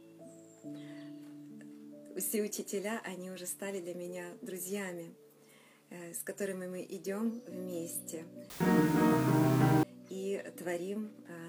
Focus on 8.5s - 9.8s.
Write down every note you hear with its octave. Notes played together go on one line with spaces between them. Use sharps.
F#3 A#3 D#4
D3
F#3 A#3 D#4
C3
D#3 G3
C3
D#3 G3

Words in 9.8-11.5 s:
и творим